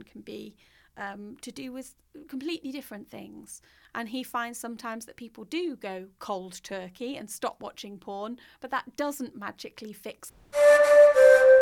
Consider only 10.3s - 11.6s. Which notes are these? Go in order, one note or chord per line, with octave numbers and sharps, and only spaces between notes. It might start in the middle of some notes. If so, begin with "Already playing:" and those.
D5
D5
C5